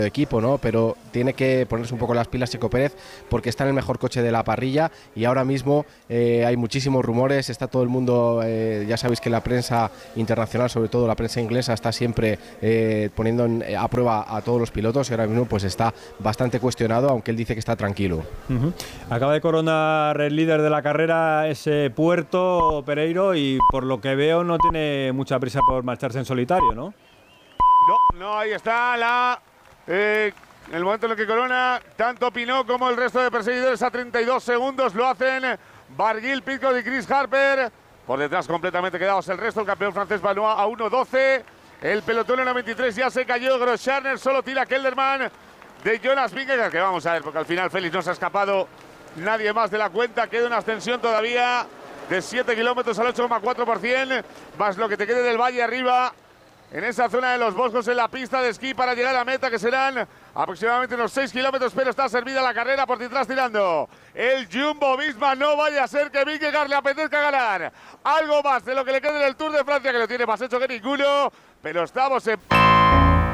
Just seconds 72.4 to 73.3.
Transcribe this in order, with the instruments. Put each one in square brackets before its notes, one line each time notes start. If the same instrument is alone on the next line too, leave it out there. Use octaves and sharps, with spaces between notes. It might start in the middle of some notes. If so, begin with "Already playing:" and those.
[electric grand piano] A1 E7 [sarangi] C6
[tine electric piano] G1 E2 C#4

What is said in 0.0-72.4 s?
de equipo, ¿no? Pero tiene que ponerse un poco las pilas Checo Pérez porque está en el mejor coche de la parrilla y ahora mismo eh, hay muchísimos rumores, está todo el mundo, eh, ya sabéis que la prensa internacional, sobre todo la prensa inglesa, está siempre eh, poniendo en- a prueba a todos los pilotos y ahora mismo pues está bastante cuestionado, aunque él dice que está tranquilo. Acaba de coronar el líder de la carrera ese puerto Pereiro y por lo que veo no tiene mucha prisa por marcharse en solitario, ¿no? No, no, ahí está la. eh, el momento en el que corona, tanto Pinot como el resto de perseguidores a 32 segundos lo hacen. Barguil, Pitcock y Chris Harper. Por detrás completamente quedados el resto. El campeón francés Banois a 1.12. El pelotón en la 23 ya se cayó. Groscharner solo tira Kelderman de Jonas Vingegaard. Que vamos a ver, porque al final Félix no se ha escapado nadie más de la cuenta. Queda una ascensión todavía de 7 kilómetros al 8,4%. Más lo que te quede del valle arriba en esa zona de los boscos en la pista de esquí para llegar a meta, que serán aproximadamente unos 6 kilómetros, pero está servida la carrera por detrás tirando. El Jumbo Visma no vaya a ser que Vingegaard le apetezca ganar algo más de lo que le quede en el Tour de Francia, que lo tiene más hecho que ninguno. Pero estamos en